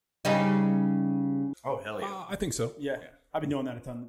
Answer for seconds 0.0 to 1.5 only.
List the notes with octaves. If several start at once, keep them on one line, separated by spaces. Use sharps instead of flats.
C#3 G3 D#4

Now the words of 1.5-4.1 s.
Oh hell yeah! Uh, I think so. Yeah. I've been doing that a ton.